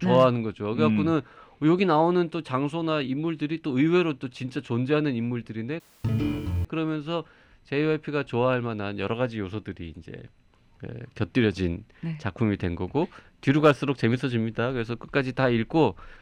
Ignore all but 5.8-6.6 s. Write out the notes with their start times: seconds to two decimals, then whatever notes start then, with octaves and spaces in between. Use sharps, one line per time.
6.04 A2 C#3 A3
6.19 F1 A2 D4
6.46 F2